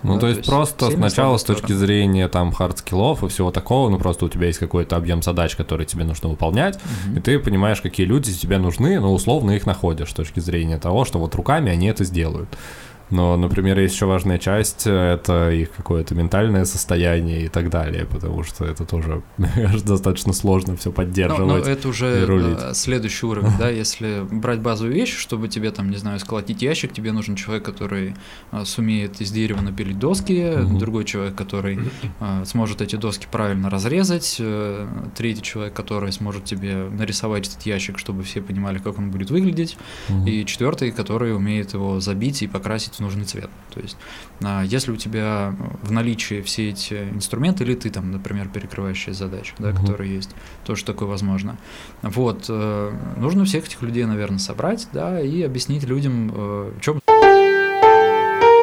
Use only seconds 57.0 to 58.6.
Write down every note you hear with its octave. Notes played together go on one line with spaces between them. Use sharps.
A4
G4
A4
A#4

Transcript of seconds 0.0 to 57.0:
Ну, да, то, есть то есть просто сначала с точки зрения там hard skill ов и всего такого, ну, просто у тебя есть какой-то объем задач, которые тебе нужно выполнять, угу. и ты понимаешь, какие люди тебе нужны, но условно их находишь с точки зрения того, что вот руками они это сделают делают. Но, например, есть еще важная часть, это их какое-то ментальное состояние и так далее, потому что это тоже, достаточно сложно все поддерживать. Ну, но это уже следующий уровень, да, если брать базовую вещь, чтобы тебе там, не знаю, сколотить ящик, тебе нужен человек, который а, сумеет из дерева напилить доски, угу. другой человек, который а, сможет эти доски правильно разрезать, э, третий человек, который сможет тебе нарисовать этот ящик, чтобы все понимали, как он будет выглядеть, угу. и четвертый, который умеет его забить и покрасить в нужный цвет. То есть, а, если у тебя в наличии все эти инструменты, или ты там, например, перекрывающая задача, да, Мгм. которые есть, тоже такое возможно. Вот, э, нужно всех этих людей, наверное, собрать, да, и объяснить людям, э, что мы,